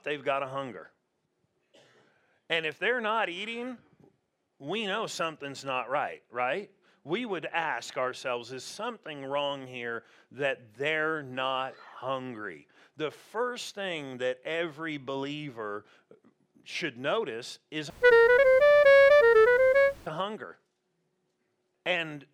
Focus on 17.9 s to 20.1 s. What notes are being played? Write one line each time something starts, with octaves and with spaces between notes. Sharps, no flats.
B4
A#4
B4
C#5
C5
D5
C#5
D5
A#4
A4
B4
C5
C#5